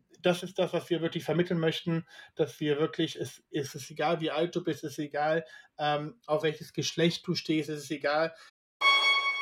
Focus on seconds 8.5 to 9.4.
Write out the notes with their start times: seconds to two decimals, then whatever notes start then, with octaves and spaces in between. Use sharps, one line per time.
8.82 C#6